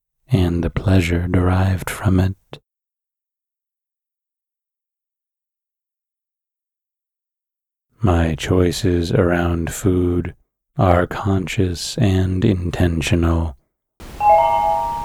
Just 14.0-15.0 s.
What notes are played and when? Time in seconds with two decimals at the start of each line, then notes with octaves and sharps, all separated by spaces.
14.20 G#5
14.29 E5
14.38 A#5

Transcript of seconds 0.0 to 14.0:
and the pleasure derived from it. My choices around food are conscious and intentional,